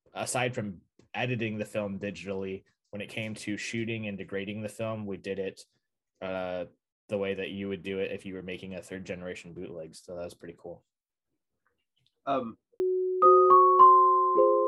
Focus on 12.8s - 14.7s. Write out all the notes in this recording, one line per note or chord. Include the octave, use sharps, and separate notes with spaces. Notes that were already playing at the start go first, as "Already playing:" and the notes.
Already playing: F#4
F#4 C5 D#6
C#6
C6
F4 G#4 C5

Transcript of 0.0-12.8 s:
aside from editing the film digitally, when it came to shooting and degrading the film, we did it uh, the way that you would do it if you were making a third generation bootleg. So that was pretty cool. Um,